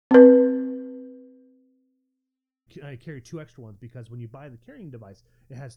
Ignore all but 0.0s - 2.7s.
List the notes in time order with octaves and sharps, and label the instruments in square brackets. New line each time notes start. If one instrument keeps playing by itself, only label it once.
[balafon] C4 B4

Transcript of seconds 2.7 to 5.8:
I, I carry two extra ones because when you buy the carrying device, it has